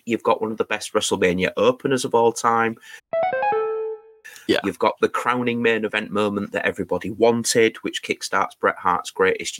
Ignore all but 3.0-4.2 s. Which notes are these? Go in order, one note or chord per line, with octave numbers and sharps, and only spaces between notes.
E5
F#5
C5
G#5
A4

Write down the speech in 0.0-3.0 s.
You've got one of the best WrestleMania openers of all time.